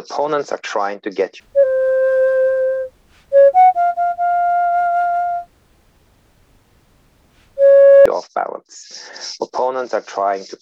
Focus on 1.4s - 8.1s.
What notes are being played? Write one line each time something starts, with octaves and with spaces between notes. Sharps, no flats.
C#5
C5
C#5
F#5
F5
F5
F5
C#5